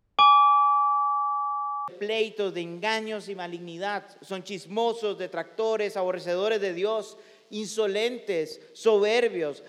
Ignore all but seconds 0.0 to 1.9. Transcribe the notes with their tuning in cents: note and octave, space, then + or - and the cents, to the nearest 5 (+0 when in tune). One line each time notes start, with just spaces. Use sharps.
G#5 +0 D6 -25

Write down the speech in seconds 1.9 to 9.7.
pleitos, de engaños y malignidad. Son chismosos, detractores, aborrecedores de Dios, insolentes, soberbios,